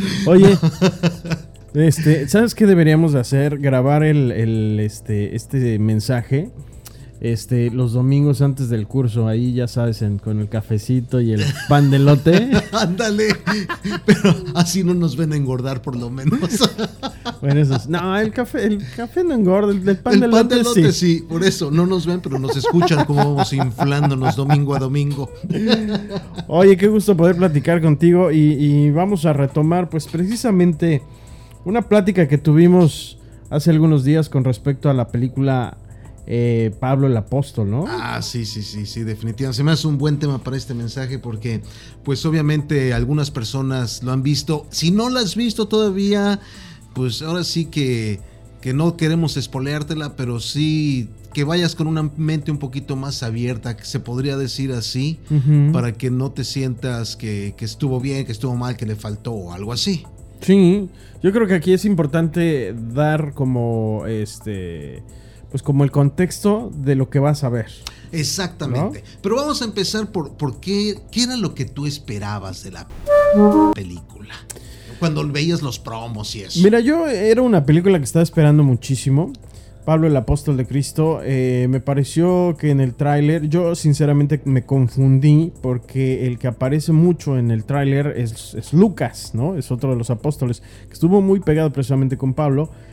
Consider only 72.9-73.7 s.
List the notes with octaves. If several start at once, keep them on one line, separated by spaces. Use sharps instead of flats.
D5
G#3
D#4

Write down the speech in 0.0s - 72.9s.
Oye, este, ¿sabes qué deberíamos de hacer? Grabar el, el, este, este mensaje este, los domingos antes del curso, ahí ya sabes, con el cafecito y el pan de lote. Ándale, pero así no nos ven a engordar por lo menos. bueno, eso es, no, el café, el café no engorda, el, pan, el de, pan lote, de lote sí. por eso no nos ven, pero nos escuchan como vamos inflándonos domingo a domingo. Oye, qué gusto poder platicar contigo y, y vamos a retomar, pues precisamente una plática que tuvimos hace algunos días con respecto a la película eh, Pablo el apóstol, ¿no? Ah, sí, sí, sí, sí, definitivamente. Se me hace un buen tema para este mensaje porque, pues obviamente algunas personas lo han visto. Si no lo has visto todavía, pues ahora sí que, que no queremos espoleártela, pero sí que vayas con una mente un poquito más abierta, que se podría decir así, para que no te sientas que, que estuvo bien, que estuvo mal, que le faltó o algo así. Sí, yo creo que aquí es importante dar como este pues como el contexto de lo que vas a ver. Exactamente. Pero vamos a empezar por, por qué, qué era lo que tú esperabas de la